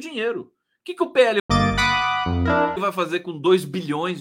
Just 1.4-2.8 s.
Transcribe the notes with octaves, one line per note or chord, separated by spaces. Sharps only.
G1 A#3 D#5 D6 A6
F#5 B5 D6 D#6 F#6
F2
D4 E4 A#4